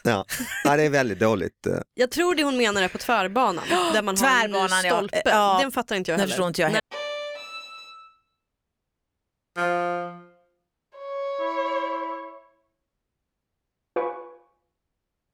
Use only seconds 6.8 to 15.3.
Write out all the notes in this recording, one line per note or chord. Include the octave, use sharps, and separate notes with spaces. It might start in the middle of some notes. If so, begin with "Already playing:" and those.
D5
E6
F3
C#5
E4
F4 B4 G#5 C#6